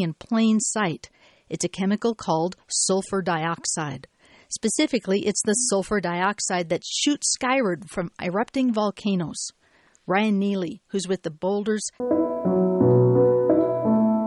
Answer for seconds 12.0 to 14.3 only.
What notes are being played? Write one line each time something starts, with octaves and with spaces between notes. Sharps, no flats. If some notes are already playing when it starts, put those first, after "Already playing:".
Already playing: B3
E4
F#3
B2
B3
E4
A3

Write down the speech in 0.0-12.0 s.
in plain sight. It's a chemical called sulfur dioxide. Specifically, it's the sulfur dioxide that shoots skyward from erupting volcanoes. Ryan Neely, who's with the Boulder's